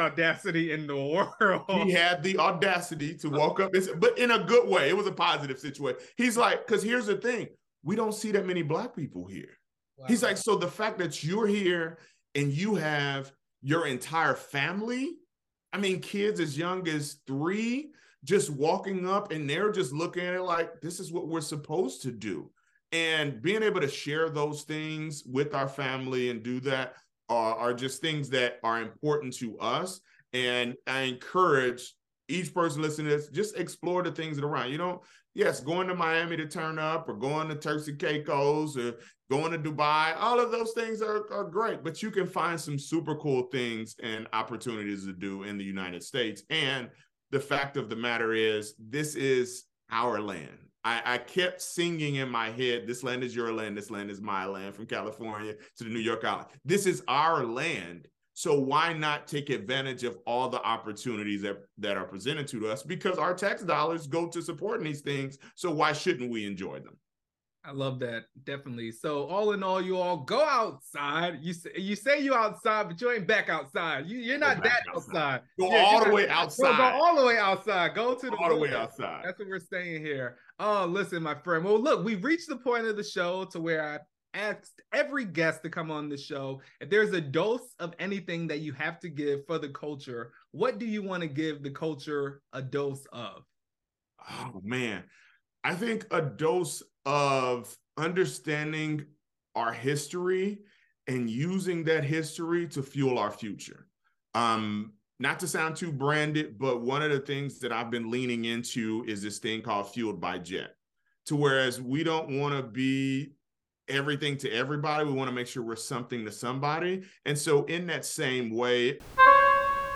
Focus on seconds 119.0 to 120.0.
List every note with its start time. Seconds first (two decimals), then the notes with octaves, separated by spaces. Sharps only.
119.19 C5
119.26 C#5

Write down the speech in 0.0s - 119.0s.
audacity in the world. He had the audacity to walk up, and, but in a good way. It was a positive situation. He's like, because here's the thing: we don't see that many black people here. Wow. He's like, so the fact that you're here and you have your entire family, I mean, kids as young as three, just walking up and they're just looking at it like this is what we're supposed to do and being able to share those things with our family and do that are, are just things that are important to us. And I encourage each person listening to this, just explore the things that are around. You know, yes, going to Miami to turn up or going to Turks and Caicos or going to Dubai, all of those things are, are great, but you can find some super cool things and opportunities to do in the United States. And the fact of the matter is, this is our land. I, I, kept singing in my head, this land is your land, this land is my land, from California to the New York Island. This is our land. So why not take advantage of all the opportunities that, that are presented to us? Because our tax dollars go to supporting these things. So why shouldn't we enjoy them? I love that definitely. So all in all, you all go outside. You say you say you outside, but you ain't back outside. You you're not that outside. outside. Go yeah, all the not, way outside. Go, all the way outside. Go to the all the way outside. That's what we're saying here. Oh, listen, my friend. Well, look, we've reached the point of the show to where I asked every guest to come on the show if there's a dose of anything that you have to give for the culture. What do you want to give the culture a dose of? Oh man, I think a dose of understanding our history and using that history to fuel our future. Um, not to sound too branded, but one of the things that I've been leaning into is this thing called Fueled by Jet. To whereas we don't want to be everything to everybody, we want to make sure we're something to somebody. And so, in that same way